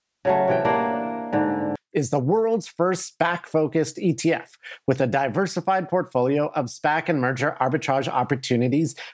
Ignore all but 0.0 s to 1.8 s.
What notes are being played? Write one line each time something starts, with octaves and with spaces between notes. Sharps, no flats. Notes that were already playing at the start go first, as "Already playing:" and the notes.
C#3 F#3 A3
C3 E3 G5
A#3 D4 E4
G#2 D3